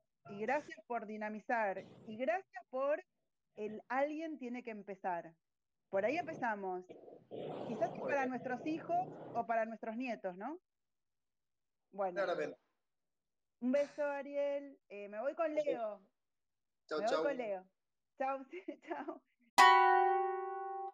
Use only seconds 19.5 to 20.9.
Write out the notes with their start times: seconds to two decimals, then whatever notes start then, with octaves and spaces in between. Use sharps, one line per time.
19.58 F#4 G4 B5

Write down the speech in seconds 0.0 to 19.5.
y gracias por dinamizar y gracias por el alguien tiene que empezar. Por ahí empezamos. Quizás para nuestros hijos o para nuestros nietos, ¿no? Bueno. Un beso, Ariel. Eh, me voy con Leo. Chao, me voy con Leo. Chao, chao.